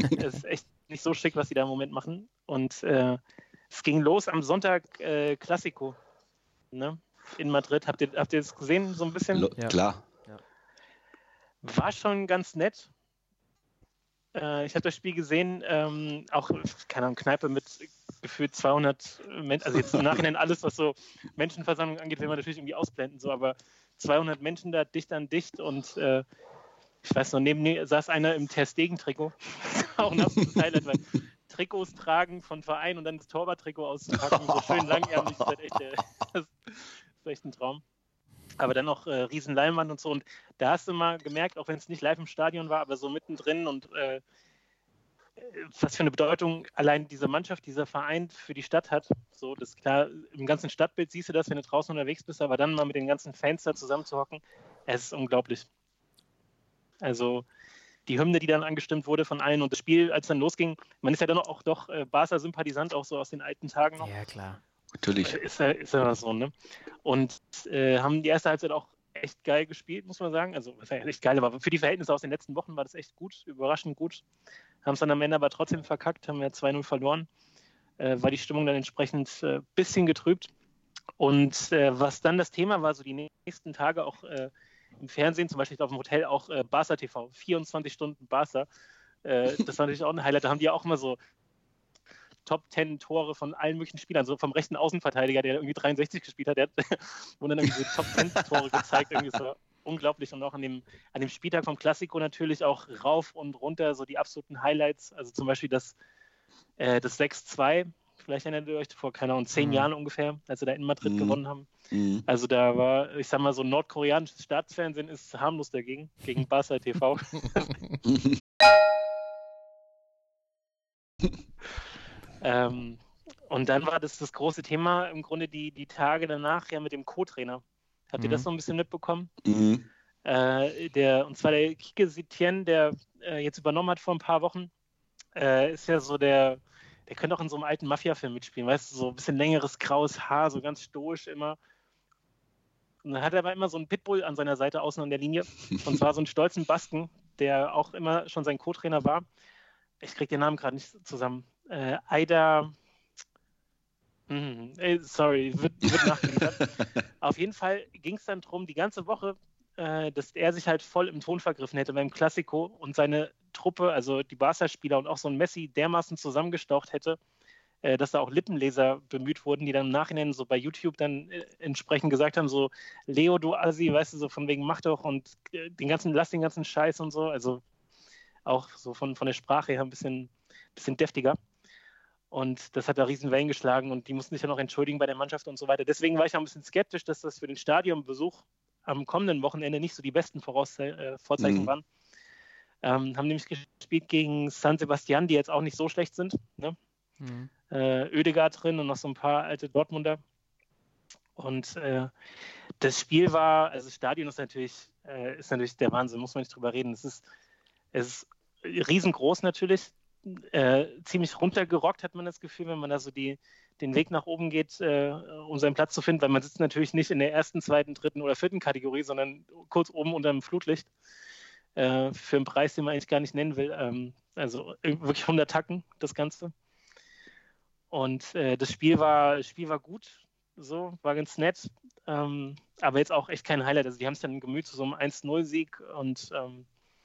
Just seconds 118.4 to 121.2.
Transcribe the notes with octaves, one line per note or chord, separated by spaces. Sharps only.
D#5 G#5 F6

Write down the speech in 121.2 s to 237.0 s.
ähm, und dann war das das große Thema im Grunde die, die Tage danach ja mit dem Co-Trainer. Habt ihr das noch mhm. ein bisschen mitbekommen? Mhm. Äh, der, und zwar der Kike Sitien, der äh, jetzt übernommen hat vor ein paar Wochen, äh, ist ja so der, der könnte auch in so einem alten Mafia-Film mitspielen, weißt du, so ein bisschen längeres graues Haar, so ganz stoisch immer. Und dann hat er aber immer so einen Pitbull an seiner Seite außen an der Linie. Und zwar so einen stolzen Basken, der auch immer schon sein Co-Trainer war. Ich kriege den Namen gerade nicht zusammen. Äh, Aida. Hm, ey, sorry, wird, wird nachgeliefert. Auf jeden Fall ging es dann darum, die ganze Woche, äh, dass er sich halt voll im Ton vergriffen hätte beim Klassiko und seine Truppe, also die Barca-Spieler und auch so ein Messi dermaßen zusammengestaucht hätte, äh, dass da auch Lippenleser bemüht wurden, die dann im Nachhinein so bei YouTube dann äh, entsprechend gesagt haben, so Leo, du Assi, weißt du, so von wegen mach doch und äh, den ganzen, lass den ganzen Scheiß und so, also auch so von, von der Sprache her ein bisschen, bisschen deftiger. Und das hat da riesen Wellen geschlagen und die mussten sich dann auch entschuldigen bei der Mannschaft und so weiter. Deswegen war ich auch ein bisschen skeptisch, dass das für den Stadionbesuch am kommenden Wochenende nicht so die besten Vorausze äh, Vorzeichen mhm. waren. Ähm, haben nämlich gespielt gegen San Sebastian, die jetzt auch nicht so schlecht sind. Ne? Mhm. Äh, Oedegaard drin und noch so ein paar alte Dortmunder. Und äh, das Spiel war, also das Stadion ist natürlich, äh, ist natürlich der Wahnsinn, muss man nicht drüber reden. Es ist, es ist riesengroß natürlich, äh, ziemlich runtergerockt hat man das Gefühl, wenn man da so die, den Weg nach oben geht, äh, um seinen Platz zu finden, weil man sitzt natürlich nicht in der ersten, zweiten, dritten oder vierten Kategorie, sondern kurz oben unter dem Flutlicht äh, für einen Preis, den man eigentlich gar nicht nennen will. Ähm, also wirklich 100 Tacken, das Ganze. Und äh, das Spiel war, Spiel war gut, so, war ganz nett, ähm, aber jetzt auch echt kein Highlight. Also die haben es dann gemüht zu so einem 1-0-Sieg und ähm,